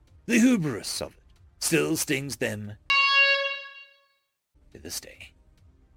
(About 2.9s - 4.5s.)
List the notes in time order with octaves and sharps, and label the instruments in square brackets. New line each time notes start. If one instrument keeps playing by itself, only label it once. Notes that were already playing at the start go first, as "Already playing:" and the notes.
Already playing: [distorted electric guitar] C#5